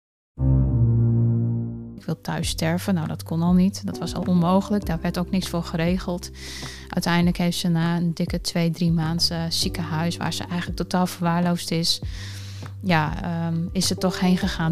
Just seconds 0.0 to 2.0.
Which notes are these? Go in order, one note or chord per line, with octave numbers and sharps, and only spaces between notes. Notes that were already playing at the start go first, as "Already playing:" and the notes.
C2 C3
A#1 A#2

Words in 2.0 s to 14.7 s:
ik wil thuis sterven. Nou, dat kon al niet, dat was al onmogelijk, daar werd ook niks voor geregeld. Uiteindelijk heeft ze na een dikke twee, drie maanden ziekenhuis, waar ze eigenlijk totaal verwaarloosd is, ja, um, is ze toch heen gegaan.